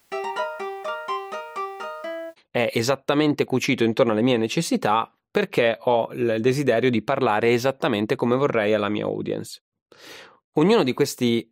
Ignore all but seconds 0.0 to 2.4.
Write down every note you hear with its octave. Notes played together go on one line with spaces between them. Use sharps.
G4 E5
A#5
A#4 D#5 B5
G4 D6
A#4 D#5 D6
G4 C6
A#4 D#5 D#6
G4 D6
A#4 D#5 D#6
E4